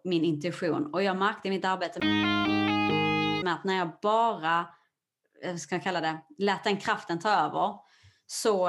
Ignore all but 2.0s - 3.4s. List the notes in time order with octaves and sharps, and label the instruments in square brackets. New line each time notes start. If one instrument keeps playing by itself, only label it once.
[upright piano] G#2 [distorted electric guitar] D#4
[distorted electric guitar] F4
[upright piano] G#2 [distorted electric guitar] G4
[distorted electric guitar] G#4
[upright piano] D#3 [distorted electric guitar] G#4